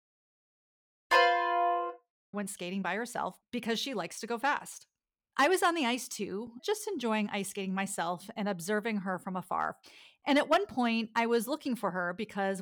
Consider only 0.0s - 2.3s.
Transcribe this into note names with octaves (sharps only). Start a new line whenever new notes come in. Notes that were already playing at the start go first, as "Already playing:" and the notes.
F4 B4 C5 F5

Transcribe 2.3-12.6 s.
went skating by herself because she likes to go fast. I was on the ice too, just enjoying ice skating myself and observing her from afar. And at one point, I was looking for her because